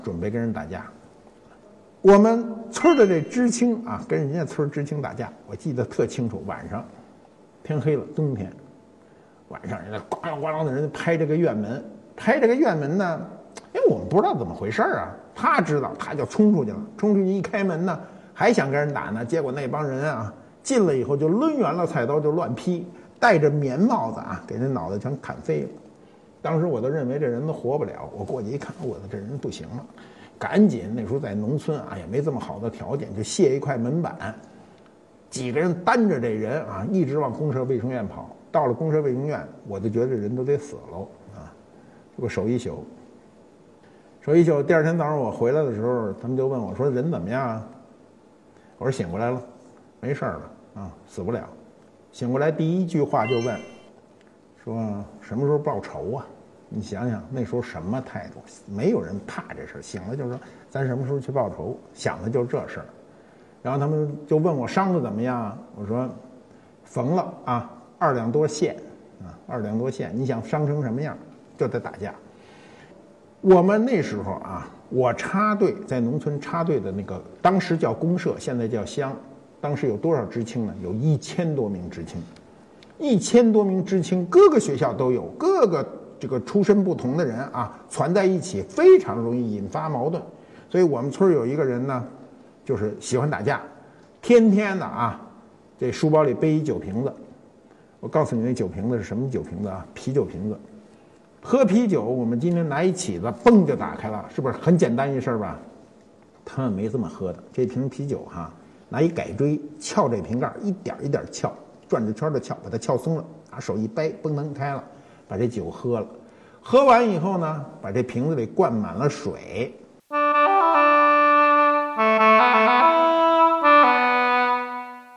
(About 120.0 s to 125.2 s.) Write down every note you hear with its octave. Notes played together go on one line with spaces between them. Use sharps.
D4
D4
G4
E4
D4
A3
A3
B3
A3
B3
E4
D4
B3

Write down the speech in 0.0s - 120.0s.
准备跟人打架。我们村的这知青啊，跟人家村知青打架，我记得特清楚。晚上天黑了，冬天晚上，人家咣啷咣啷的人拍这个院门，拍这个院门呢，因为我们不知道怎么回事啊。他知道，他就冲出去了。冲出去一开门呢，还想跟人打呢。结果那帮人啊，进来以后就抡圆了菜刀就乱劈，戴着棉帽子啊，给人脑袋全砍飞了。当时我都认为这人都活不了。我过去一看，我的这人不行了，赶紧那时候在农村啊，也没这么好的条件，就卸一块门板，几个人担着这人啊，一直往公社卫生院跑。到了公社卫生院，我就觉得这人都得死了啊，这不守一宿。说一宿，第二天早上我回来的时候，他们就问我说：“人怎么样？”啊？”我说：“醒过来了，没事了啊，死不了。”醒过来第一句话就问：“说什么时候报仇啊？”你想想那时候什么态度？没有人怕这事儿。醒了就说：“咱什么时候去报仇？”想的就是这事儿。然后他们就问我伤的怎么样？我说：“缝了啊，二两多线啊，二两多线。你想伤成什么样？就得打架。”我们那时候啊，我插队在农村插队的那个，当时叫公社，现在叫乡。当时有多少知青呢？有一千多名知青，一千多名知青，各个学校都有，各个这个出身不同的人啊，攒在一起非常容易引发矛盾。所以我们村有一个人呢，就是喜欢打架，天天的啊，这书包里背一酒瓶子。我告诉你，那酒瓶子是什么酒瓶子啊？啤酒瓶子。喝啤酒，我们今天拿一起子，嘣就打开了，是不是很简单一事儿吧？他们没这么喝的，这瓶啤酒哈，拿一改锥撬这瓶盖，一点一点撬，转着圈的撬，把它撬松了，拿手一掰，嘣能开了，把这酒喝了。喝完以后呢，把这瓶子里灌满了水，